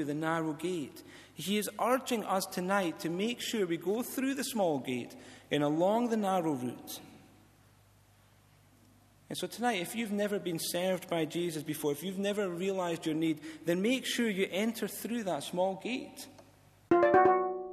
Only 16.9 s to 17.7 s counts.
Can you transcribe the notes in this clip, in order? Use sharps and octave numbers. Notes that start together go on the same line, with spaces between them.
F4
D5
F#4
F#4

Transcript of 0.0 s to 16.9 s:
the narrow gate. He is urging us tonight to make sure we go through the small gate and along the narrow route. And so tonight, if you've never been served by Jesus before, if you've never realized your need, then make sure you enter through that small gate.